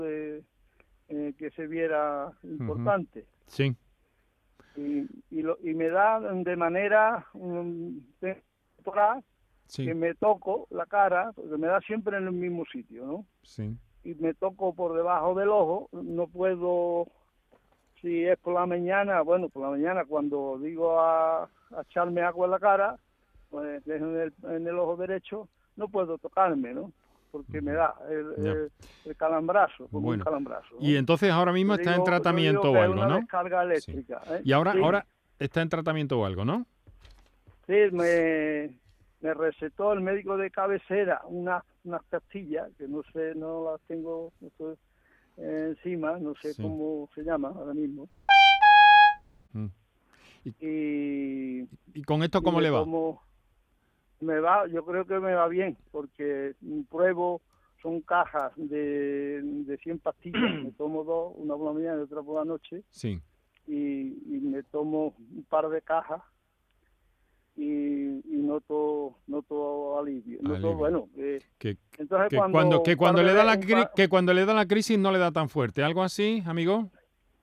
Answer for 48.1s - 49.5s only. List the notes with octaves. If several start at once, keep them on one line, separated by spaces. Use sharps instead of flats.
G5
G#5